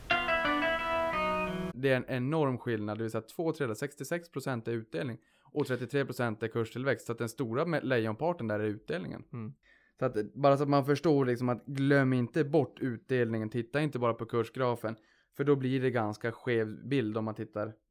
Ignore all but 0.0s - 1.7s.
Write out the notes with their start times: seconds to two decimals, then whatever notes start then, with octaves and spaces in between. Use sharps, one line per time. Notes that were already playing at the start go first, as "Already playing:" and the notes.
0.11 B3 F4 F5
0.28 E4 E5
0.45 B3 D4 D5
0.62 E4 E5
0.79 B3 E4 E5
1.12 F#3 D#4 D#5
1.47 E3